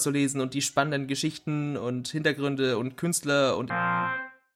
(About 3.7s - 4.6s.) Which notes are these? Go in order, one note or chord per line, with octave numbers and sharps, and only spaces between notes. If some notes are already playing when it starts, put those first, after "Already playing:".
Already playing: A#2 F3 A#3 C4 C5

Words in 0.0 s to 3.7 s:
zu lesen und die spannenden Geschichten Geschichten und Hintergründe und Künstler und